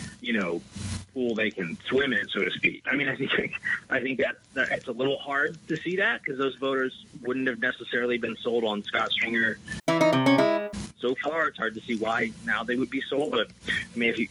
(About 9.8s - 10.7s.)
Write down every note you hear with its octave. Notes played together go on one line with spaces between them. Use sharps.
E3 E4
D#4
C3
C#4
G#3 E4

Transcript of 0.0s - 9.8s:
you know, pool they can swim in, so to speak. I mean, I think I think that, that it's a little hard to see that because those voters wouldn't have necessarily been sold on Scott Stringer